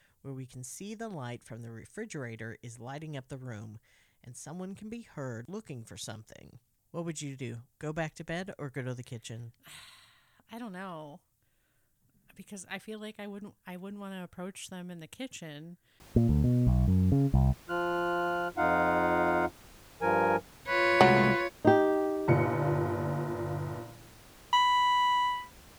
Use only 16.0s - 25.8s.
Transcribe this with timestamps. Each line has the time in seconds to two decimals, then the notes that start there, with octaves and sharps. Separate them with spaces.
16.16 A#2
16.29 D2
16.44 B2
16.67 B1
16.88 F#2
17.12 C#3
17.34 C2
17.69 F3 F4 F6 F#6
18.57 F2 D#4 F4 F5 F#5
20.02 G2 F3 A#4 G#5
20.68 F4 B4 C#5
21.01 C2 F#3 G#3 A3
21.65 D#4 G4
22.28 G1 A#2 C#7
24.53 B5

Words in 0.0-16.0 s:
where we can see the light from the refrigerator is lighting up the room, and someone can be heard looking for something. What would you do? Go back to bed or go to the kitchen? I don't know. Because I feel like I wouldn't I wouldn't want to approach them in the kitchen,